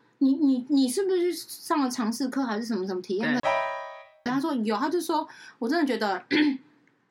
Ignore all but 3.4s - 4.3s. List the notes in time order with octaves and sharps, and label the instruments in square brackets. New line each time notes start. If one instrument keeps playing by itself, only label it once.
[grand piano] C#5 D#5 E5 G5 A#5 B5